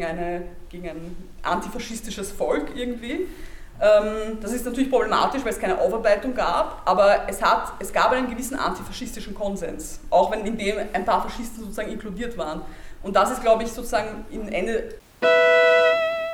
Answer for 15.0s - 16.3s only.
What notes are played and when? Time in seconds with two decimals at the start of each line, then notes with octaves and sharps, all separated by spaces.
15.23 B4 E5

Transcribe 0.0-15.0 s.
eine, gegen ein antifaschistisches Volk irgendwie. Ähm, das ist natürlich problematisch, weil es keine Aufarbeitung gab, aber es, hat, es gab einen gewissen antifaschistischen Konsens, auch wenn in dem ein paar Faschisten sozusagen inkludiert waren. Und das ist, glaube ich, sozusagen Ende,